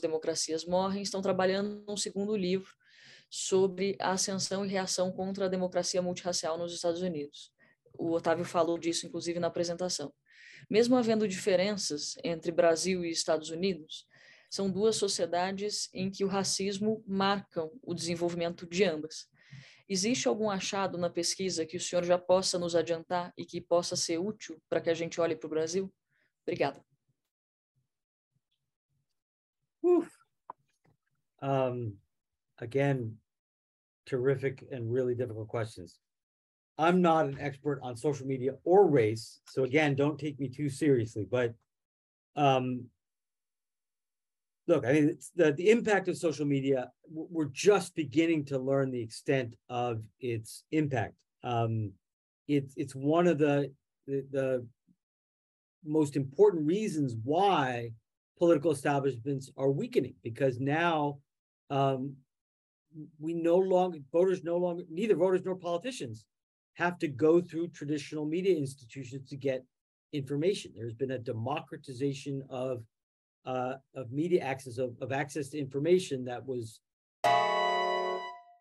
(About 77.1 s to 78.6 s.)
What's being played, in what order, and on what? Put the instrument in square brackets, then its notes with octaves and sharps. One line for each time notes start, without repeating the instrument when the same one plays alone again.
[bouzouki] F#3 A3 G#4 [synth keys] D#5 C#6 [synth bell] F5 [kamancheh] B5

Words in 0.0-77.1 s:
Democracias Morrem, estão trabalhando num segundo livro sobre a ascensão e reação contra a democracia multirracial nos Estados Unidos. O Otávio falou disso, inclusive, na apresentação. Mesmo havendo diferenças entre Brasil e Estados Unidos, são duas sociedades em que o racismo marcam o desenvolvimento de ambas. Existe algum achado na pesquisa que o senhor já possa nos adiantar e que possa ser útil para que a gente olhe para o Brasil? Obrigada. Um, again, terrific and really difficult questions. I'm not an expert on social media or race, so again, don't take me too seriously. But um, look, I mean, the, the impact of social media, we're just beginning to learn the extent of its impact. Um, it's it's one of the, the, the most important reasons why political establishments are weakening because now um, we no longer voters no longer neither voters nor politicians have to go through traditional media institutions to get information. There's been a democratization of uh, of media access of, of access to information that was